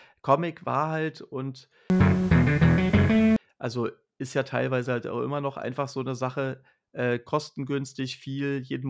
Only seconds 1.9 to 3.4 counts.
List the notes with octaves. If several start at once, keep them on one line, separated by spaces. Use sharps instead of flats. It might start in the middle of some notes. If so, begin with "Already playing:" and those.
Already playing: F#3
F#2 D3
E2 B2 E3
D3
E2 B2 E3
F#3
F#2 C#3 G#3
A3